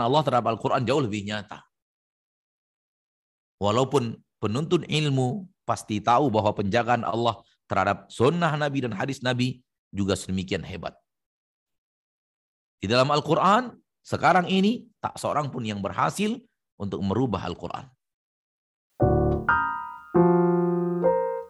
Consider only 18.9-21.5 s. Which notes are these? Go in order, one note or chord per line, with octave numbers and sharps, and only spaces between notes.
D1 F#4 D5 F#5
A#5 B5 D#6 F6 G6
F3 F#4
A#4 C5 A#5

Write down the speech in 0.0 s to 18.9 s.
Allah terhadap Al-Quran jauh lebih nyata. Walaupun penuntut ilmu pasti tahu bahwa penjagaan Allah terhadap sunnah Nabi dan hadis Nabi juga sedemikian hebat. Di dalam Al-Quran, sekarang ini tak seorang pun yang berhasil untuk merubah Al-Quran.